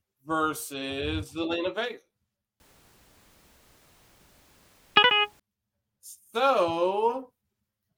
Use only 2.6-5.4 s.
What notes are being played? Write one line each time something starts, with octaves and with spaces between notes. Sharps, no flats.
G#4
B4
G#4